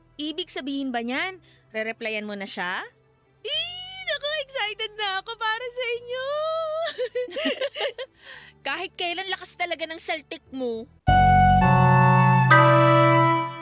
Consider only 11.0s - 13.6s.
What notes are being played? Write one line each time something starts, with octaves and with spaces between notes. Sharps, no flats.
F#1 F#5
C3 F3 F#3 A5
E4 D5 D#6 G6 B6